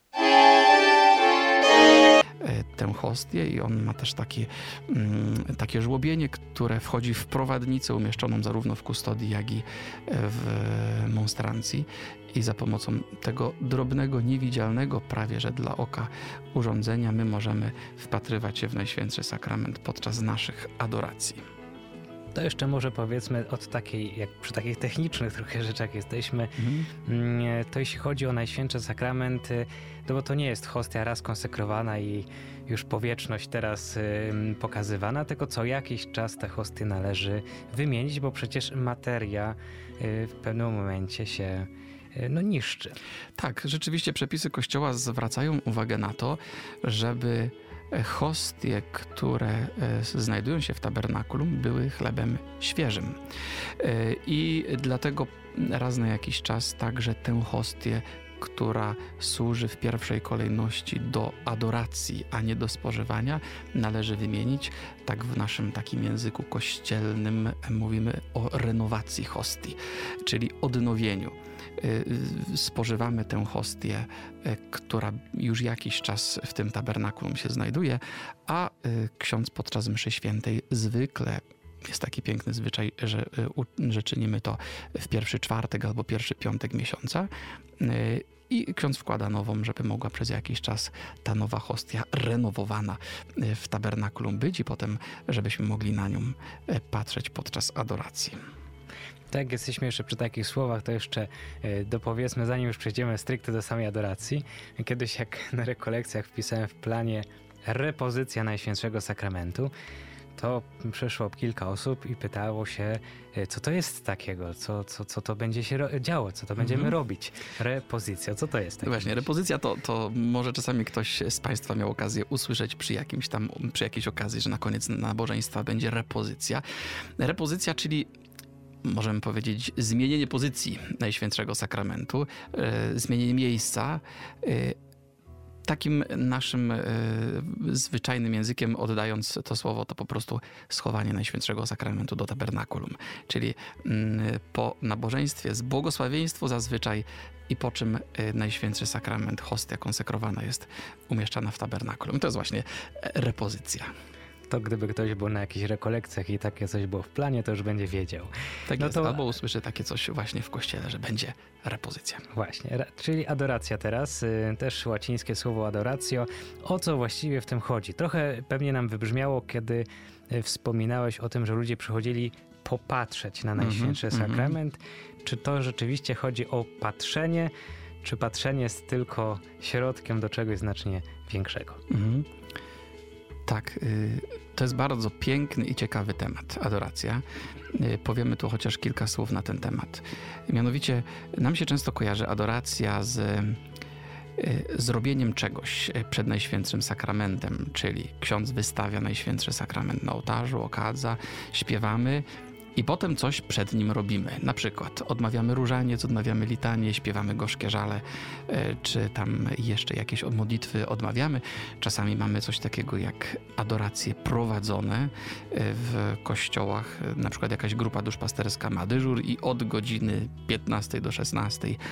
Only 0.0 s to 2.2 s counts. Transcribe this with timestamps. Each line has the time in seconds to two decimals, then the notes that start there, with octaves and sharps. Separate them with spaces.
0.17 C#4 E4 G#4 G5 A5
0.66 D4 G4
1.15 C#4 F4 A4
1.63 A#3 D#4 G#4 C#5 D#5